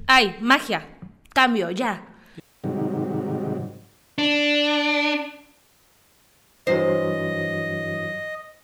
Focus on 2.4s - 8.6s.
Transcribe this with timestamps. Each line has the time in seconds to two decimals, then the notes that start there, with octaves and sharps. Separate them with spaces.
2.64 G#2 C3 D#3 F#3 G3
4.18 D4
6.67 G2 E3 F#3 C5 D#5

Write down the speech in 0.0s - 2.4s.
ay, magia, cambio, ya.